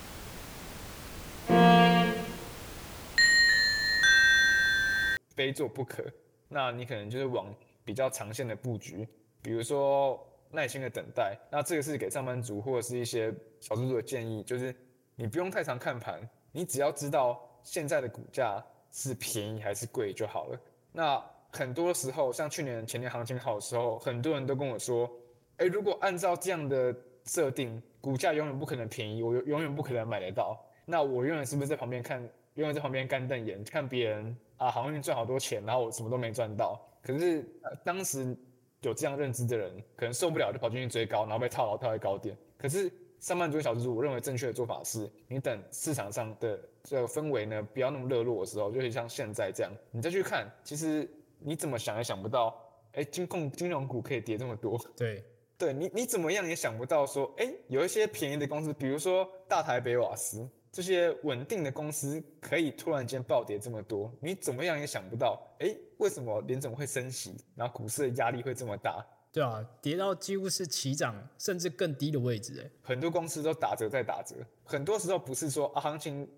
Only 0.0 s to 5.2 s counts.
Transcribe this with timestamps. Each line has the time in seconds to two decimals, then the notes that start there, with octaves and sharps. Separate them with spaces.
1.50 F3 A3 A#3
3.18 A#6
3.49 A6
4.03 G6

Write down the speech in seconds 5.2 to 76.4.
非做不可，那你可能就是往比较长线的布局，比如说耐心的等待。那这个是给上班族或者是一些小资主的建议，就是你不用太常看盘，你只要知道现在的股价是便宜还是贵就好了。那很多时候，像去年前年行情好的时候，很多人都跟我说，哎，如果按照这样的设定，股价永远不可能便宜，我永远不可能买得到。那我永远是不是在旁边看？永远在旁边干瞪眼，看别人啊，航运赚好多钱，然后我什么都没赚到。可是当时有这样认知的人，可能受不了，就跑进去追高，然后被套牢，套在高点。可是上班族小资主，我认为正确的做法是，你等市场上的这个氛围呢，不要那么热络的时候，就是像现在这样，你再去看，其实你怎么想也想不到，哎，金控金融股可以跌这么多。对，对你你怎么样也想不到说，哎，有一些便宜的公司，比如说大台北瓦斯。这些稳定的公司可以突然间暴跌这么多，你怎么样也想不到，哎，为什么联总会升息，然后股市的压力会这么大？对啊，跌到几乎是起涨甚至更低的位置，哎，很多公司都打折再打折，很多时候不是说啊行情